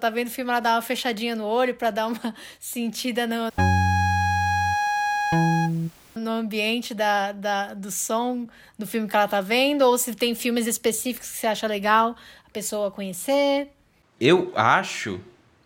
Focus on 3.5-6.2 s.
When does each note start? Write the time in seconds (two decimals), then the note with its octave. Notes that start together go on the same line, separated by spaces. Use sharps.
3.58 F#2 G#5
5.32 E3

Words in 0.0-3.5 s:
tá vendo o filme, ela dá uma fechadinha no olho para dar uma sentida no,